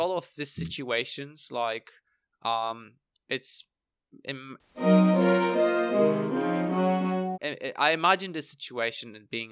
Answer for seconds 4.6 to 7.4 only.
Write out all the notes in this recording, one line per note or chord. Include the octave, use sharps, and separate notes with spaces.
F#3 C4 D#4 A#4 D#5
C4 F4 A#4 C#5
A#3 F4 C5 D#5
C3 D#3 G#3
C#3 F3 C4 D#4
F#3 C#4 F#4